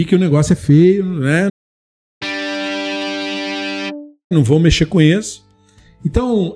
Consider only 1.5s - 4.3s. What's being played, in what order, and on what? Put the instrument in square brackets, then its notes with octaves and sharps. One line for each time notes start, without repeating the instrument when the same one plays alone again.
[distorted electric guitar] G3 [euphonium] D4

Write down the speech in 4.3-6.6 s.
não vou mexer com isso. Então,